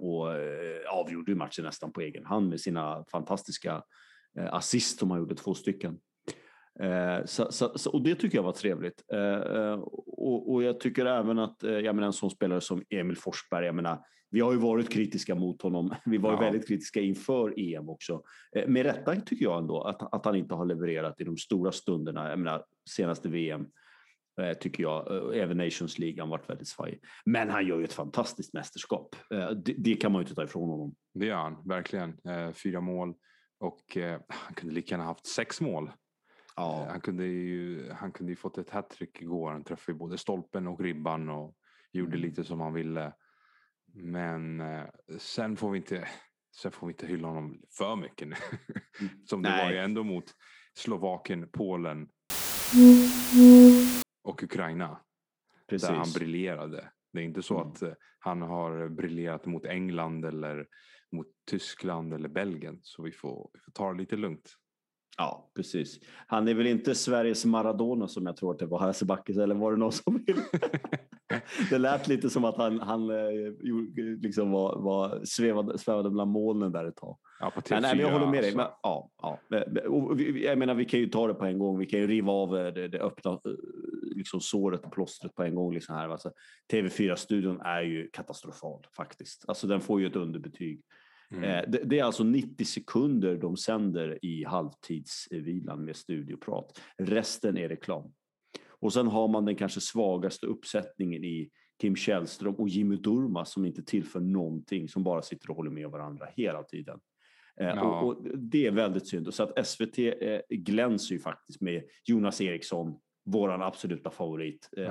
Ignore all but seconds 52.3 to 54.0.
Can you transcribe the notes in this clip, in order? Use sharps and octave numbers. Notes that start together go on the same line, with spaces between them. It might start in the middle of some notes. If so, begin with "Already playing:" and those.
B3
B3